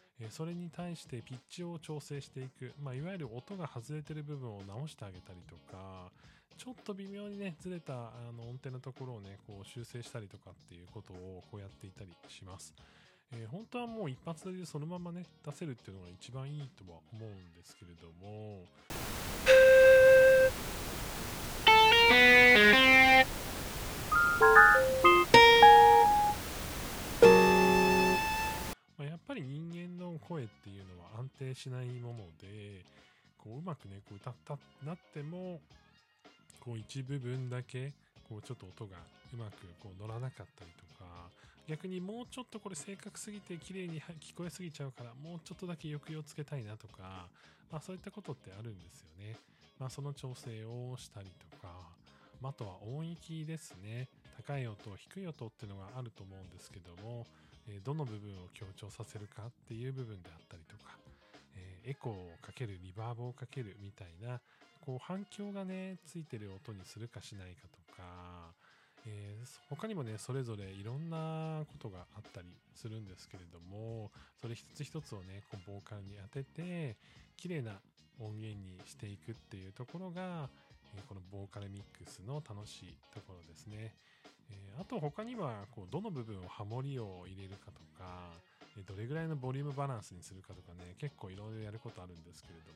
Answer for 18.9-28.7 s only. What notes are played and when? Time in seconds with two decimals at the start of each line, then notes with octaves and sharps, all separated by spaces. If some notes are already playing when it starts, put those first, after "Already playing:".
19.47 C5
21.68 A4
21.92 A#4
22.10 B3
22.55 G#3
22.73 C4
24.12 D#6 F6
24.41 A4 G5 A#5 C6 F6 G#6
24.55 G#5 D#6 F6 F#6 G#6 A6
24.75 C5
25.04 F4 C6 D#6 C7 E7 G7
25.34 A#4
25.63 G#5
27.22 C3 F#3 G#4 A#4 A5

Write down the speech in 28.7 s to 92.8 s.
まあ、やっぱり人間の声っていうのは安定しないもので、こううまくね、こう歌ったなっても、こう一部分だけ、こうちょっと音がうまくこう乗らなかったりとか、逆にもうちょっとこれ正確すぎて綺麗に聞こえすぎちゃうから、もうちょっとだけ抑揚つけたいなとか、まあそういったことってあるんですよね。まあその調整をしたりとか、あとは音域ですね。高い音、低い音っていうのがあると思うんですけども、どの部分を強調させるかっていう部分であったりとか、エコーをかける、リバーブをかけるみたいな、こう反響がね、ついてる音にするかしないかとか、えー、他にもね、それぞれいろんなことがあったりするんですけれども、それ一つ一つをね、こうボーカルに当てて、綺麗な音源にしていくっていうところが、えこのボーカルミックスの楽しいところですね。えー、あと他にはこうどの部分をハモリを入れるかとか、どれぐらいのボリュームバランスにするかとかね結構いろいろやることあるんですけれ